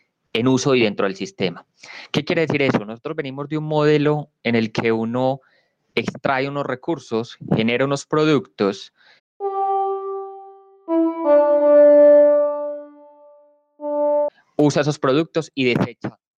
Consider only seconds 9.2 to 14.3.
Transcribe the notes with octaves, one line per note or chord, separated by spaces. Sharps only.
G4
E4
D4
D4
D4